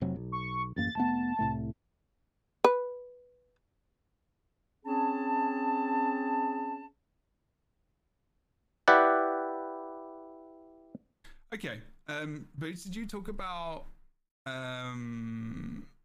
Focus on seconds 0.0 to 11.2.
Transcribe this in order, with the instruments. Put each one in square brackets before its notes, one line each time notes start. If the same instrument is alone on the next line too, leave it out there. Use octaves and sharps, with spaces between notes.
[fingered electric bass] F1 C3 F#3
B1
[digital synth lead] C#6
[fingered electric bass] A1 F#2 A#3 [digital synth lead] A6
[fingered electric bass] F1 A3 B3 [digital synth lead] A5
[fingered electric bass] C2 A2 A3
[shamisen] B4
[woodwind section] C4 C#4 G#4 A5
[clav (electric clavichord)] E4 G4 B4 D5 F#5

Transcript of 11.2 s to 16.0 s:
Okay um but did you talk about um